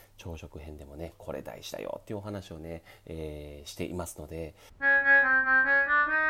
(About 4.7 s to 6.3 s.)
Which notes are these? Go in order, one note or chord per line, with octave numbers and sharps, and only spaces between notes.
C#4
C#4
C4
C4
C#4
D4
D#4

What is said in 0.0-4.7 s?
朝食編でもねこれ大事だよっていうお話をね、えーしていますので